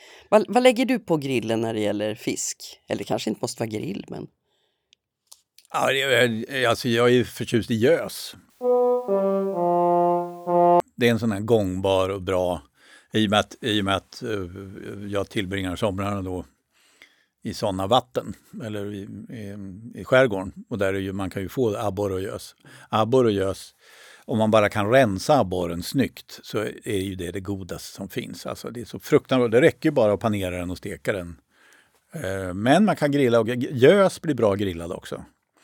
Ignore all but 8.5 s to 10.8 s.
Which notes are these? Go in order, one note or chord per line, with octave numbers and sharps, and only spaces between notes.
B3
G3
F3
F3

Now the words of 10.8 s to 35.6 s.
Det är en sån här gångbar och bra, i och med att, i och med att eh, jag tillbringar somrarna då i sådana vatten, eller i, i, i skärgården. Och där är ju, man kan ju få abborre och gös. Abborre och gös, om man bara kan rensa abborren snyggt så är ju det det godaste som finns. Alltså det är så fruktansvärt, det räcker ju bara att panera den och steka den. Eh, men man kan grilla och gös blir bra grillad också.